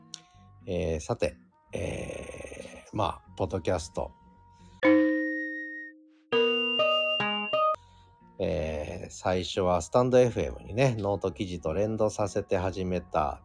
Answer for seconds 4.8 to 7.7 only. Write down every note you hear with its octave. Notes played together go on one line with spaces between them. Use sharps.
D#4 C5 A#6
B3 A#4 F7
D#5
G#3
D#5